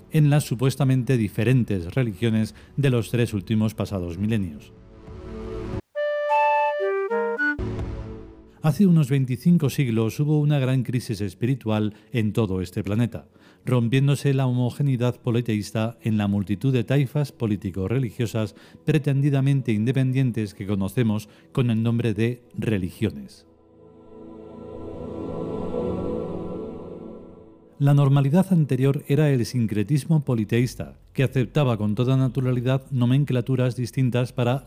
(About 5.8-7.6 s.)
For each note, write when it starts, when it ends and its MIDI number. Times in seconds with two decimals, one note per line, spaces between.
5.95 6.88 74
6.30 6.69 81
6.80 7.09 67
7.09 7.38 56
7.09 7.35 70
7.38 7.51 62
7.38 7.50 90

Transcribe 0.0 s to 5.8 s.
en las supuestamente diferentes religiones de los tres últimos pasados milenios.